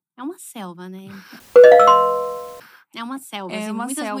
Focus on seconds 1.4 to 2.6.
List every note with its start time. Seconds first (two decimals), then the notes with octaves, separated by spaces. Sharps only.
1.56 B4
1.64 D#5
1.72 F5
1.80 E6
1.87 C6